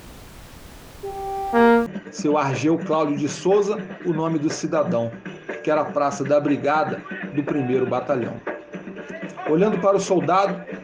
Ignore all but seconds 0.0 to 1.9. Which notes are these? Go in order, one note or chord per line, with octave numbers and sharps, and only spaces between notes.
G4
A#3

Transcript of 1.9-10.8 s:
seu Argeu Cláudio de Souza, o nome do cidadão, que era a praça da brigada do primeiro batalhão. Olhando para o soldado,